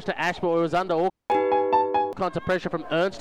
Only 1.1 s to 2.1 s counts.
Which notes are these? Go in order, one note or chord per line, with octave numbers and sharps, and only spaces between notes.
D#4 G4 B4 G#5
G#5
A5
G#5